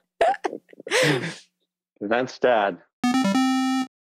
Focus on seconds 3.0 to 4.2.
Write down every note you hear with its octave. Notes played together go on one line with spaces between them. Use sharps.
B3
C4
G3
C4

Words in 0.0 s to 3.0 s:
That's dad.